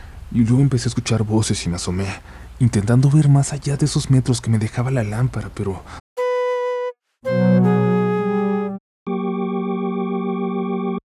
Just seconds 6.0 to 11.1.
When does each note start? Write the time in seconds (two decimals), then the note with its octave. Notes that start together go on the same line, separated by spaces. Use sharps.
6.17 B4
7.25 B2 F#3 C5
7.64 G#4
8.15 G3
9.07 F#3 A#3 G4 G5 C#6 D6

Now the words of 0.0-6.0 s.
Y luego empecé a escuchar voces y me asomé, intentando ver más allá de esos metros que me dejaba la lámpara, pero